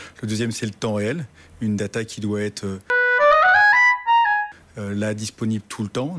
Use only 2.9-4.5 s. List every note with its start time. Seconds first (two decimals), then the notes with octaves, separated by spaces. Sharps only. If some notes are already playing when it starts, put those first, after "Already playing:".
Already playing: B4
3.19 D5
3.31 D#5
3.43 F#5
3.54 G#5
3.73 B5
4.07 A#5
4.25 G#5